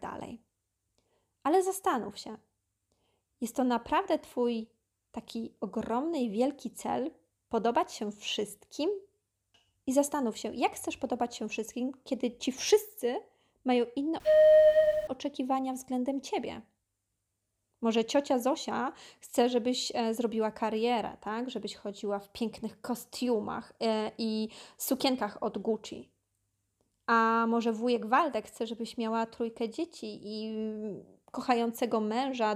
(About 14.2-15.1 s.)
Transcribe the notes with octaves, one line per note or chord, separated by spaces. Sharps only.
D#5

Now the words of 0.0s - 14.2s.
dalej. Ale zastanów się. Jest to naprawdę Twój taki ogromny i wielki cel podobać się wszystkim i zastanów się, jak chcesz podobać się wszystkim, kiedy ci wszyscy mają inne